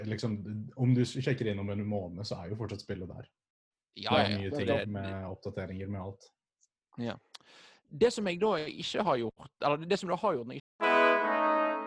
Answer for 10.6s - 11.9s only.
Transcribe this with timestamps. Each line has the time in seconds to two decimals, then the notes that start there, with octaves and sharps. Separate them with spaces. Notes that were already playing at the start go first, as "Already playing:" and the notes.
10.82 G#3 B3 E4 B4 F#5
11.22 A3 C#4 D#4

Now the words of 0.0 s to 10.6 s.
Liksom, om du sjekker innom en måned, så er jo fortsatt spillet der. Ja, det er det- ting Det- med oppdateringer med alt. Ja. Det som jeg da ikke har gjort, eller det som jeg har gjort når jeg